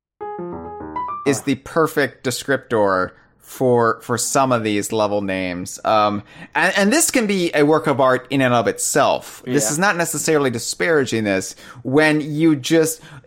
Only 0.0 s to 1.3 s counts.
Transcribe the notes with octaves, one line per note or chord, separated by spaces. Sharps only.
G#4
F3
E2
G#4
D#2
B5
D6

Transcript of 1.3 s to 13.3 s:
is the perfect descriptor for for some of these level names. Um and, and this can be a work of art in and of itself. This is not necessarily disparaging this when you just